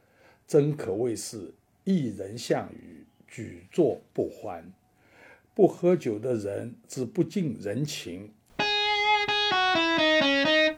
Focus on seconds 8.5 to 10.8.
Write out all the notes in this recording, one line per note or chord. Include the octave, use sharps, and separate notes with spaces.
G#4
G#4
F#4
E4
D#4
C#4
D#4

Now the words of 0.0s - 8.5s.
真可谓是一人项羽。举座不欢，不喝酒的人之不近人情，